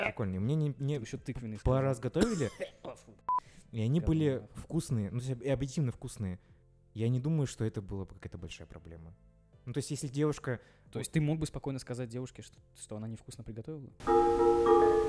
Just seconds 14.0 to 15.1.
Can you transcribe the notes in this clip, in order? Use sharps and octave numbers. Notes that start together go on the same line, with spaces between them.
D4 F4 A#4 D#6
D4 F4 A#4
D4 F4 A4 D6
D#5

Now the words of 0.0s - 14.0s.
прикольный. Мне не, не Еще тыквенный. пару раз готовили, и они были вкусные, ну, и объективно вкусные. Я не думаю, что это была бы какая-то большая проблема. Ну, то есть, если девушка... То есть ты мог бы спокойно сказать девушке, что, что она невкусно приготовила?